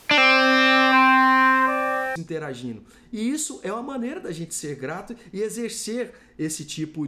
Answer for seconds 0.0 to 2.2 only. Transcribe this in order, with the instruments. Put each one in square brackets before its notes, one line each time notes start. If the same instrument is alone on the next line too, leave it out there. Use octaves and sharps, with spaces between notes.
[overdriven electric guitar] D4
[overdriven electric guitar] C4 [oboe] D5
[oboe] C5
D5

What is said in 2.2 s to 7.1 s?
interagindo. E isso é uma maneira da gente ser grato e exercer esse tipo